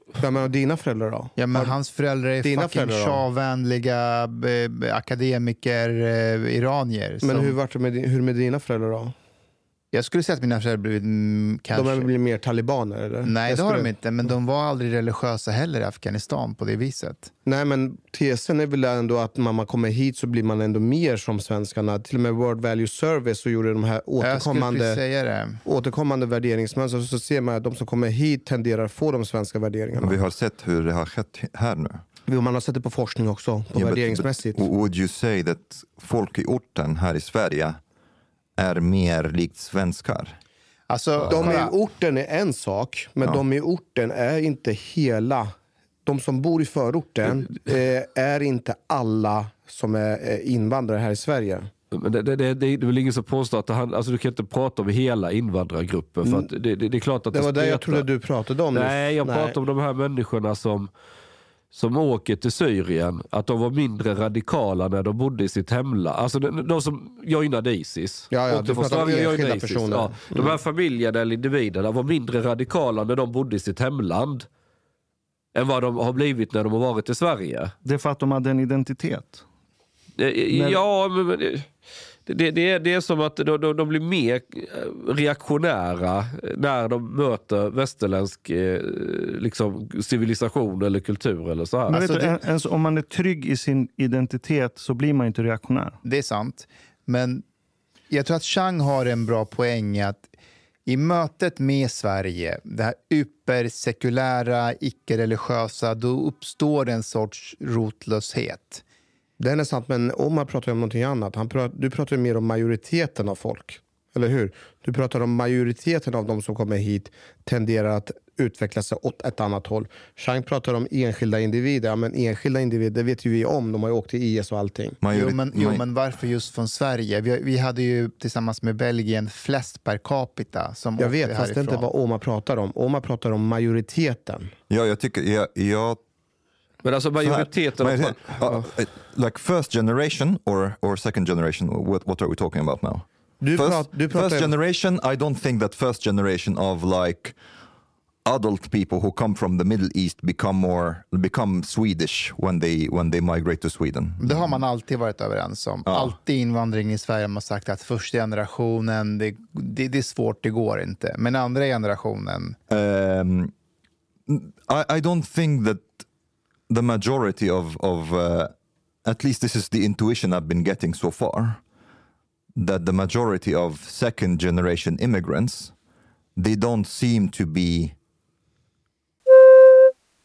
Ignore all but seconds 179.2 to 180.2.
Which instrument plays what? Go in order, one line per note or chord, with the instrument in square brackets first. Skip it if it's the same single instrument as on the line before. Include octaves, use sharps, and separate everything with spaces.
[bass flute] C5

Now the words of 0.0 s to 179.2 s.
Ja, men dina föräldrar då? Ja, men Har- hans föräldrar är Dina fucking shah-vänliga b- akademiker, eh, iranier. Men som- hur var det med, hur med dina föräldrar då? Jag skulle säga att mina föräldrar blivit mm, kanske... De har blivit mer talibaner eller? Nej, Jag det har skulle- de inte. Men de var aldrig religiösa heller i Afghanistan på det viset. Nej, men tesen är väl ändå att när man kommer hit så blir man ändå mer som svenskarna. Till och med World Value Service så gjorde de här återkommande, återkommande värderingsmönster. Så ser man att de som kommer hit tenderar att få de svenska värderingarna. Vi har sett hur det har skett här nu. Man har sett det på forskning också, på Yeah, but- värderingsmässigt. but would you say that folk i orten här i Sverige är mer likt svenskar? Alltså, de i orten är en sak, men Ja. de i orten är inte hela. De som bor i förorten eh, är inte alla som är eh, invandrare här i Sverige. Men det, det, det, det är väl ingen som påstår att det handlar, alltså du kan inte prata om hela invandrargruppen. För att det, det, det är klart att Det det, var det jag trodde du pratade om. Nej, jag pratar om de här människorna som, som åker till Syrien. Att de var mindre radikala när de bodde i sitt hemland. Alltså de, de som joinade Isis. Ja, ja, du pratar om enskilda personer. Ja, de här Mm. familjerna eller individerna var mindre radikala när de bodde i sitt hemland. än vad de har blivit när de har varit i Sverige. Det är för att de hade en identitet. Eh, Ja, men, men det, det, det, är, det är som att de, de, de blir mer eh, reaktionära när de möter västerländsk eh, liksom, civilisation eller kultur. eller så här. Men vet du, en, en, om man är trygg i sin identitet så blir man inte reaktionär. Det är sant. Men jag tror att Chang har en bra poäng i att i mötet med Sverige, det här ypersekulära, icke-religiösa, då uppstår en sorts rotlöshet. Det är sant, men Omar pratar om någonting annat. Han pratar, du pratar mer om majoriteten av folk. Eller hur? Du pratar om majoriteten av de som kommer hit tenderar att utveckla sig åt ett annat håll. Chang pratar om enskilda individer. Ja, men enskilda individer det vet ju vi om. De har ju åkt till IS och allting. Jo men, jo, men varför just från Sverige? Vi, vi hade ju tillsammans med Belgien flest per capita som Jag åkte vet, fast det är inte härifrån. vad Omar pratar om. Omar pratar om majoriteten. Ja, jag tycker, jag, jag Men alltså majoriteten... av- Majoritet- uh, like first generation or, or second generation, what, what are we talking about now? Du first, prat- du pratar- first generation, I don't think that first generation of like adult people who come from the Middle East become more become Swedish when they when they migrate to Sweden. Det har man alltid varit överens om. Alltid invandring i Sverige har man sagt att första generationen, det, det, det är svårt, det går inte. Men andra generationen, Um, I, I don't think that the majority of of uh, at least this is the intuition I've been getting so far that the majority of second generation immigrants they don't seem to be